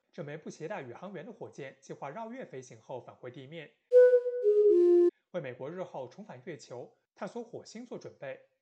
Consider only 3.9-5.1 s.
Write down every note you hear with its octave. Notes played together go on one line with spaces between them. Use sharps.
B4
G#4
F4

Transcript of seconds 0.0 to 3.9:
这枚不携带宇航员的火箭计划绕月飞行后返回地面，